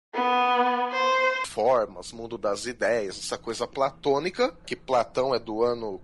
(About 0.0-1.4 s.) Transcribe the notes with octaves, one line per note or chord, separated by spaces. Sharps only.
B3
C5